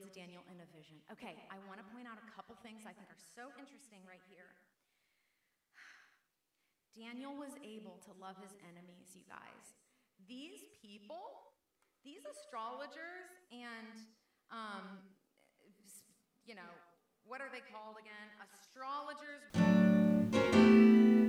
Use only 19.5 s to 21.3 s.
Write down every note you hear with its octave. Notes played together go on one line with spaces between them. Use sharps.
A2 F#3 D4
C#4 F#4 A#4 C5
A3 B3 E4 G4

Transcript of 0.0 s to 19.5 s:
to Daniel in a vision. Okay, I want to point out a couple things I think are so interesting right here. Daniel was able to love his enemies, you guys. These people these astrologers and, um, you know, what are they called again? Astrologers,